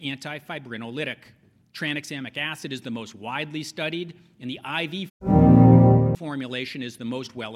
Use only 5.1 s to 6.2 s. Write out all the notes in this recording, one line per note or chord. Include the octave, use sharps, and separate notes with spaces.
D#2 A#2 D#3 F3 G3 C4